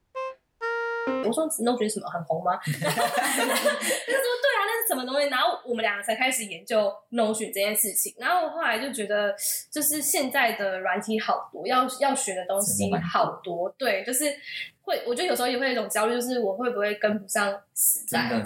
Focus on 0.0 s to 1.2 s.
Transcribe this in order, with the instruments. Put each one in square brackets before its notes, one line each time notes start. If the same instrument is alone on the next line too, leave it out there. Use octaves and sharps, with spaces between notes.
[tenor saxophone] C5
A#4
[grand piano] C4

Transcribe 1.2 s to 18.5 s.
我说 Notion 是什么很红吗？他说对啊，那是什么东西？然后我们两个才开始研究 Notion 这件事情。然后我后来就觉得，就是现在的软体好多，要要学的东西好多，对，就是。会，我觉得有时候也会有一种焦虑，就是我会不会跟不上时代，